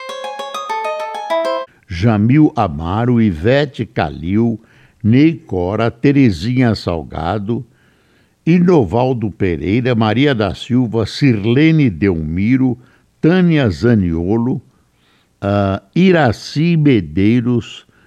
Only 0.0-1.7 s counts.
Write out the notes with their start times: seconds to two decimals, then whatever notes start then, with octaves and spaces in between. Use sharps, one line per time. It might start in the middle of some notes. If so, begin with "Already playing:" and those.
Already playing: C5
0.09 C#5
0.24 G#5
0.39 C#5
0.54 D#6
0.69 A4
0.84 D#5
1.00 A4
1.14 G#5
1.30 E4
1.45 C5